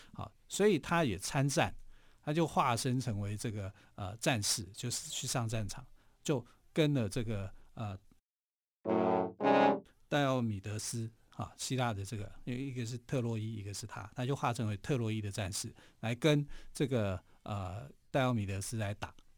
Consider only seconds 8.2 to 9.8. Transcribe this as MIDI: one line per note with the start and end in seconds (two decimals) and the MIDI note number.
8.86 9.24 42
8.86 9.24 45
9.41 9.71 41
9.41 9.71 44
9.41 9.71 48
9.41 9.71 55
9.41 9.71 56
9.41 9.71 61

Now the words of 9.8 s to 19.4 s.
戴奥米德斯啊，希腊的这个，因为一个是特洛伊，一个是他，他就化成为特洛伊的战士，来跟这个呃戴奥米德斯来打，